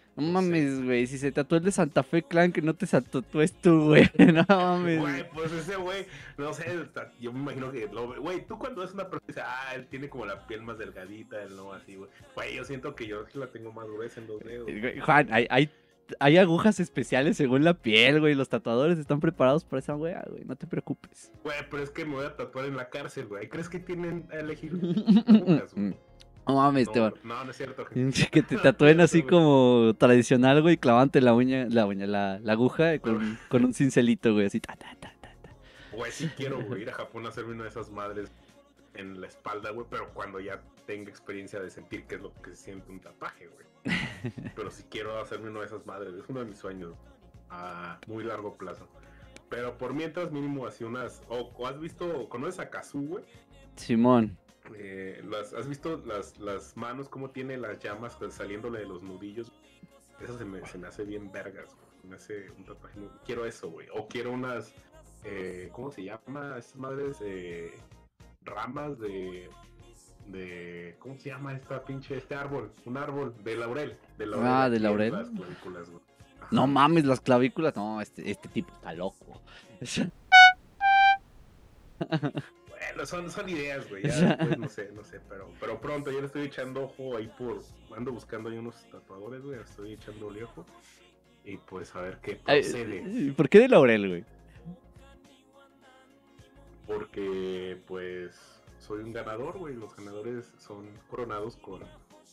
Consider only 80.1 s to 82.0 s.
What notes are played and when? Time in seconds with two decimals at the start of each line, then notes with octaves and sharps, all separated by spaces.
80.33 F#5
80.82 G5